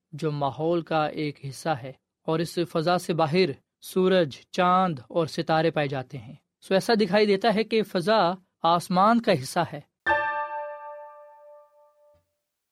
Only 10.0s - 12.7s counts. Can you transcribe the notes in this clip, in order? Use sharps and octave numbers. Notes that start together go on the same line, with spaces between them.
D5 A5 D6 G6 A6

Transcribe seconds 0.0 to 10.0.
جو ماحول کا ایک حصہ ہے اور اس فضا سے باہر سورج، چاند اور ستارے پائے جاتے ہیں۔ سو ایسا دکھائی دیتا ہے کہ فضا آسمان کا حصہ ہے۔